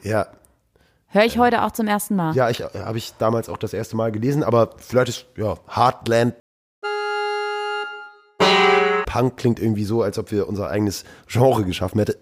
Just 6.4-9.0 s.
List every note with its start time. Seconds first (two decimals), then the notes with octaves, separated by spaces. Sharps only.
6.84 G#4 F6
8.40 F#3 G#3 G4 B5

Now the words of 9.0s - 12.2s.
Punk klingt irgendwie so, als ob wir unser eigenes Genre geschaffen hätten.